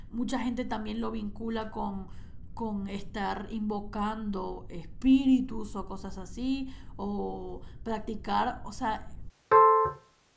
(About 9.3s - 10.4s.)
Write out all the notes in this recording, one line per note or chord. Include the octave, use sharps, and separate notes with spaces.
A4 C5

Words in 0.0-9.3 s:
mucha gente también lo vincula con con estar invocando espíritus o cosas así o practicar, o sea,